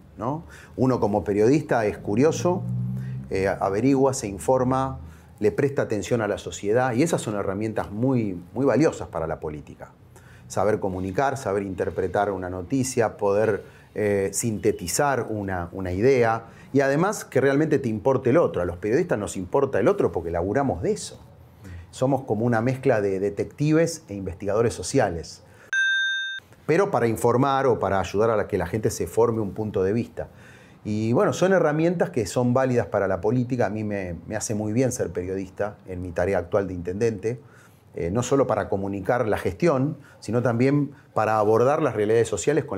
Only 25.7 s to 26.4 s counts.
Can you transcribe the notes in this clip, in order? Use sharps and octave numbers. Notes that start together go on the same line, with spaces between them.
G6